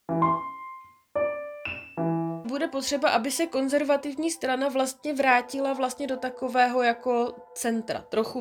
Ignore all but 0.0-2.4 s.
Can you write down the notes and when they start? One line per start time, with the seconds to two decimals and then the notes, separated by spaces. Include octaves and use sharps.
0.09 E3
0.22 C6
1.15 D5
1.65 E7
1.97 E3